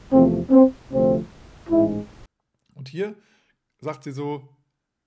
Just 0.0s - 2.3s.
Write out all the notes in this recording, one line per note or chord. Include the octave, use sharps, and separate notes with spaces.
E2 C3 F3 A3 C4
C4
D2 C3 F3 A3 C4
A1 G#2 G#3 E4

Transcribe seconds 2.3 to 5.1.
Und hier sagt sie so,